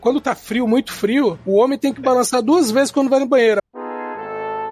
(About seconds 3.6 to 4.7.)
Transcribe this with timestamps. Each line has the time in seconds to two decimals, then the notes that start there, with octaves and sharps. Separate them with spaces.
3.75 B3 D#4 F4 G#4 A4
4.15 G#1 D#2 G#2 A4